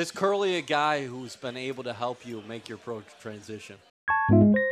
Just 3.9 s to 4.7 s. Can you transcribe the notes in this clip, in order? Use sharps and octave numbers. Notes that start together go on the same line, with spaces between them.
A5 C#6 G#6
G#2 G#3 B3 D#4 F4 E5
G#3
C5 A#6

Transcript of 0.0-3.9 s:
Is Kerley a guy who's been able to help you make your pro transition?